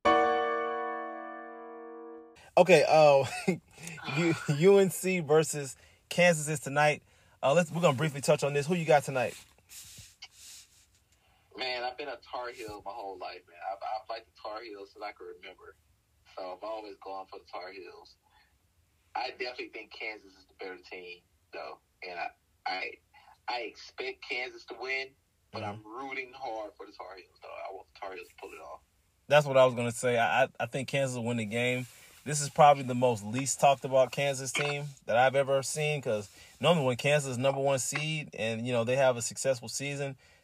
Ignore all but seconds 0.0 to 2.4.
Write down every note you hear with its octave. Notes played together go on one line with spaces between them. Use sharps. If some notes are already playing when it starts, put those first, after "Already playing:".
A#3 E4 D5 F#5 C#6 D6